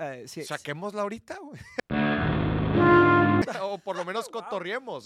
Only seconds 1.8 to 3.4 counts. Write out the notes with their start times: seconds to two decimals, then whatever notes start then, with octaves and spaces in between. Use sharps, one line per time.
1.91 D2
2.18 D#1 G#1
2.74 G#2 D3 G#3 F4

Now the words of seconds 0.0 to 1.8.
eh, si- Saquémosla ahorita, güey.